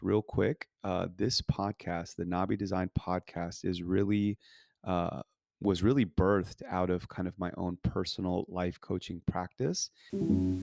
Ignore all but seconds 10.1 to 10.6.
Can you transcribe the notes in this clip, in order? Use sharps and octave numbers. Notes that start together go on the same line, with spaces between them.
G3
E3
F#2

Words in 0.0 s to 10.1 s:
real quick, uh, this podcast, the Nabi Design podcast, is really uh, was really birthed out of kind of my own personal life coaching practice,